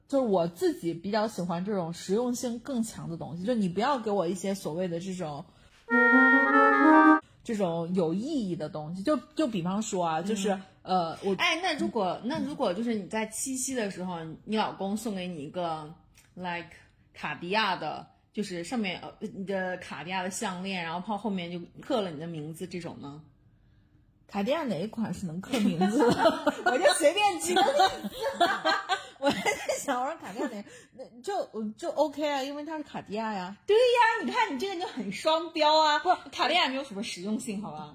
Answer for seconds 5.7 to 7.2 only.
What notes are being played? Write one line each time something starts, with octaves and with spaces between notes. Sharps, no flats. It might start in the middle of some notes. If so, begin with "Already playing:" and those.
B3 A#4
C4
C#4
G#4
C#4 A4
G#4
D#4
G4
D#4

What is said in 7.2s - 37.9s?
这种有意义的东西，就就比方说啊，就是、呃，我哎，那如果那如果就是你在七夕的时候，你老公送给你一个 like 卡地亚的，就是上面呃你的卡地亚的项链，然后泡后面就刻了你的名字，这种呢？卡地亚哪一款是能刻名字的？我就随便举个例子。我还在想，我说卡地亚哪 那就就 OK 啊，因为它是卡地亚呀。对呀，你看你这个就很双标啊！不，卡地亚没有什么实用性，好吧？